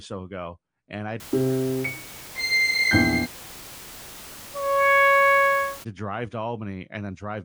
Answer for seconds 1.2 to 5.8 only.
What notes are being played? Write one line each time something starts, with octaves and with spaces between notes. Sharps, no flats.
C3
C#7
C7
A#1 E2 G6
C#5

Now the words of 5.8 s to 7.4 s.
to drive to Albany and then drive